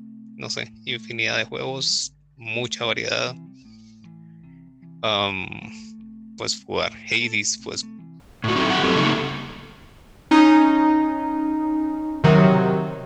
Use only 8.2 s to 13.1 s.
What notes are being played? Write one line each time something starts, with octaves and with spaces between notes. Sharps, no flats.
A2 F#4
F#3 C4 D#4 E4 G4 A4
D3 G4 F#5
G2 F#3 A3 C4 E4 A4
C#3 G3 A3 A#3 D#4 A4
C#4 D#4
C3 D#3 F#3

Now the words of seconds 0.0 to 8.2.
no sé, infinidad de juegos mucha variedad. pues jugar Hades, pues